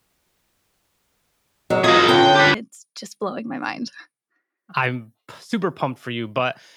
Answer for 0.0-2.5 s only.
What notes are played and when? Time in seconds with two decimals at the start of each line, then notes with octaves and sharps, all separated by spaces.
1.70 F#3 G#3
1.84 F4 G#4 A#4
2.08 D3 C#4 F4 G5
2.35 G4 B4